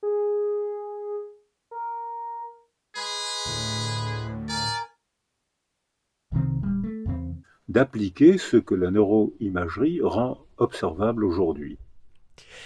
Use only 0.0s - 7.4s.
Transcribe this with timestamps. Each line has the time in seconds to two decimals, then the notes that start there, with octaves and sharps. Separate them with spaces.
0.03 G#4
1.71 A#4
2.96 G#3 G#4 B4 B5
3.45 D2 A2
4.49 A#4 D5 G#5
6.32 C2 C3 D#3 C4
6.60 D1 G3
6.83 A3
7.06 E2 C#3 C4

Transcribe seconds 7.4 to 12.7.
d'appliquer ce que la neuroimagerie rend observable aujourd'hui.